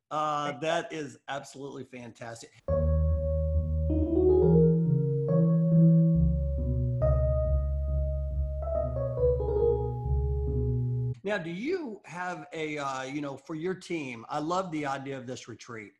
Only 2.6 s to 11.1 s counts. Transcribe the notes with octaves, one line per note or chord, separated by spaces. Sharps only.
D#2 C#5
D#2
D#2
D#4
D#2 E4
F#4
G#4
E3 A#4
C#3
E3 C#5
E3
C#2
B2
C#2 D#5
C#2
C#2
C#2
E5
B2 D#5
C#5
C#2 B4
G#4
A#4
G#4
B2
C#2
B2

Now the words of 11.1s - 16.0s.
Now, do you have a, uh, you know, for your team? I love the idea of this retreat.